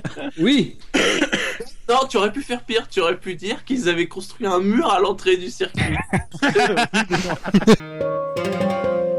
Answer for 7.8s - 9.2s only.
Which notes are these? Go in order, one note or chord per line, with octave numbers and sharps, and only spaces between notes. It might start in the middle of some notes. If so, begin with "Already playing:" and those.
Already playing: D#3
C#5
F3 C5
G3
F3
G3 C#5
F3
C5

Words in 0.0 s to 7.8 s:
Oui. Non, tu aurais pu faire pire. Tu aurais pu dire qu'ils avaient construit un mur à l'entrée du circuit.